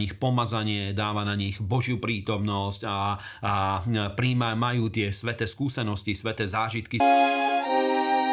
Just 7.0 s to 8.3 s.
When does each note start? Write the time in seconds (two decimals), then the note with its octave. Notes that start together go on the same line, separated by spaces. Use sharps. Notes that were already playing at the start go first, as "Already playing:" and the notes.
Already playing: C#4 F4 G#4 F5 G#5
7.66 C4 D#4 G4 G5 A#5